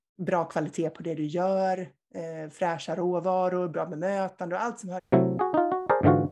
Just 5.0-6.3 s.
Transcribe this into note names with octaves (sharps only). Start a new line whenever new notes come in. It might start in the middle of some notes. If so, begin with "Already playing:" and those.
C3 F#3 A3 E4
F#4 G#4
D#4 F4
F#4
G#4 A#4 C5 D5 A5 A#5
G#2 D3 E3 F4 F#4